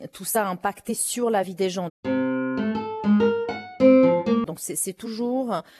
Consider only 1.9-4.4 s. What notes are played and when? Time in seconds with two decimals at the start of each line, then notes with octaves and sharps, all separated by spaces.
2.04 C3
2.57 A3
2.75 A4
3.04 G#3
3.20 A#4
3.49 F#5
3.80 C4
4.03 F3
4.26 A#3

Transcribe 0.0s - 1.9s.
tout ça a impacté sur la vie des gens.